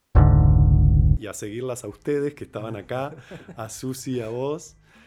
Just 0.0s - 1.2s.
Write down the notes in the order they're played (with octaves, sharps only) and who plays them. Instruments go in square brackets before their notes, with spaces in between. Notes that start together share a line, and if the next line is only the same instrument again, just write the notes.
[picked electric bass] F1 C#2 G#2 D3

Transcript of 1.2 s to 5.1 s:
y a seguirlas a ustedes que estaban acá, a Susi, a vos.